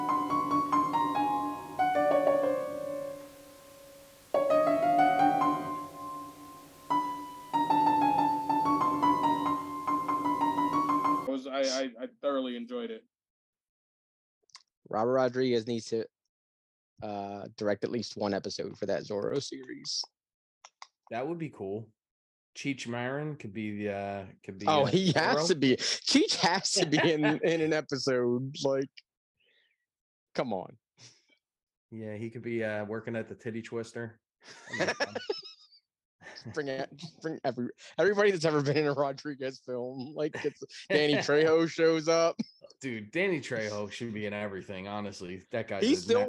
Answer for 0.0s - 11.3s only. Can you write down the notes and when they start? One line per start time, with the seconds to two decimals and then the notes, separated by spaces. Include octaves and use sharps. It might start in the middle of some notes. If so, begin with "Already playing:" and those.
Already playing: F#5 B5
0.09 C6
0.30 C#6
0.51 C#6
0.72 C6
0.93 A#5
1.15 G#5
1.79 F#5
1.95 D5
2.11 C#5
2.27 C#5
2.43 C5
4.34 C#5
4.50 D#5
4.67 E5
4.82 F5
4.98 F#5
5.19 G5
5.41 C6
6.90 B5
7.54 A#5
7.70 A5
7.86 A5
8.01 G#5
8.18 A5
8.49 A5
8.65 C#6
8.81 C6
9.03 B5
9.23 A#5
9.46 C6
9.87 C6
10.08 C6
10.25 B5
10.41 A#5
10.57 B5
10.73 C#6
10.89 C6
11.04 C6